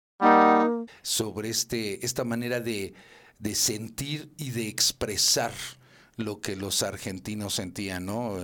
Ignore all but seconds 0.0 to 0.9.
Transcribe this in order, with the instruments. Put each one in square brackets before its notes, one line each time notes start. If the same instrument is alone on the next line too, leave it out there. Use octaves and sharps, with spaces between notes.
[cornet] G3 [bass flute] A#3 [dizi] D#4 [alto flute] F#5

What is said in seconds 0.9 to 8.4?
sobre este, esta manera de, de sentir y de expresar lo que los argentinos sentían, ¿no?